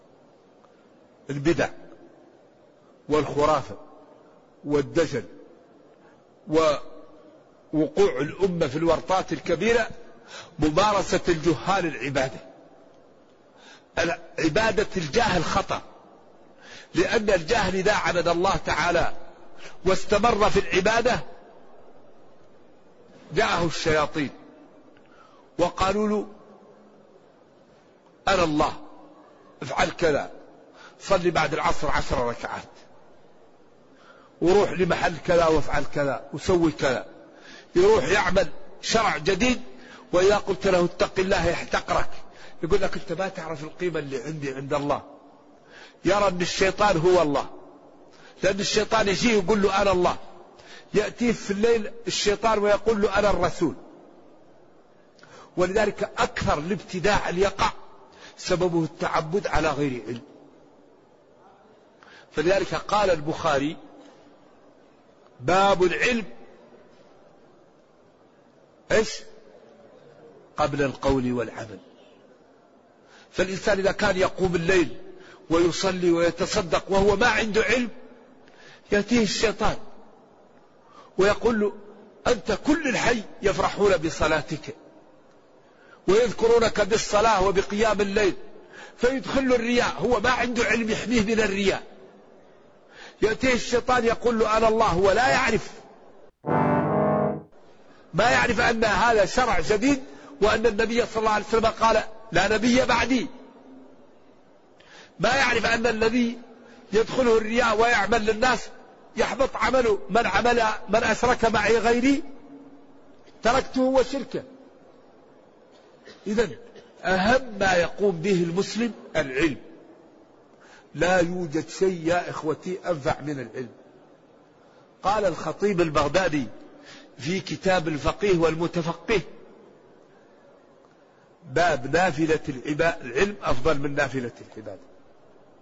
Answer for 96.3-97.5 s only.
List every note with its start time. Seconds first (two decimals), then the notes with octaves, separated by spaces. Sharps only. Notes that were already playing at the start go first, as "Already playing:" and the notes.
96.46 E2 G2 B2 D3 E3
96.82 E2 G#2 D3 D#3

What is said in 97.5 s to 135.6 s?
ما يعرف أن هذا شرع جديد وأن النبي صلى الله عليه وسلم قال لا نبي بعدي. ما يعرف أن الذي يدخله الرياء ويعمل للناس يحبط عمله من عمل من أشرك معي غيري تركته وشركه. إذا أهم ما يقوم به المسلم العلم. لا يوجد شيء يا إخوتي أنفع من العلم. قال الخطيب البغدادي في كتاب الفقيه والمتفقه باب نافلة العلم أفضل من نافلة العبادة.